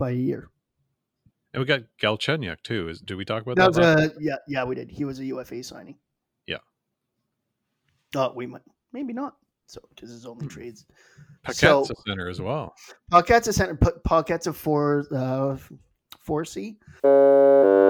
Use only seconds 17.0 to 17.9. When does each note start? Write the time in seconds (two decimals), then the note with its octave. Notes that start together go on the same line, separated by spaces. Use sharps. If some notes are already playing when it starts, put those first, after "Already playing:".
17.04 C#3
17.63 G2